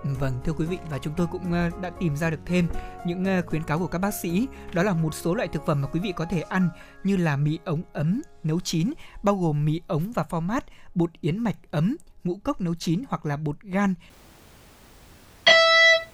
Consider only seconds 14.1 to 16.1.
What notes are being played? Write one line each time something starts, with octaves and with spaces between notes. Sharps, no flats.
E5